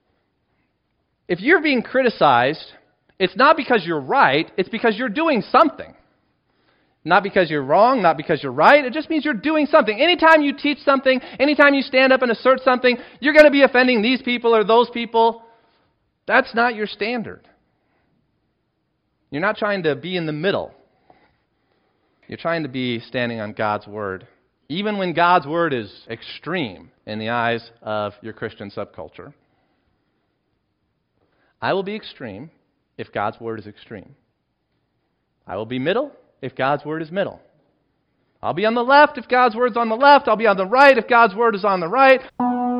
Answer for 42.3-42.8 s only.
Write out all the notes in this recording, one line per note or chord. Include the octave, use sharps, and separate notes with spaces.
B3